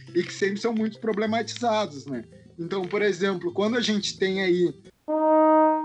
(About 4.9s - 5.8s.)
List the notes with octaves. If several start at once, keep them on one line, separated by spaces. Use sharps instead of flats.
D#4